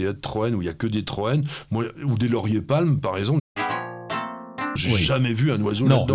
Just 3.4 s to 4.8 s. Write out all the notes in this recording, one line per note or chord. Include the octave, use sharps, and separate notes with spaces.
G3 B3 E4 G4 G#4
A#2 F3 C#5
A3 A#3 C4 A4
C4 D4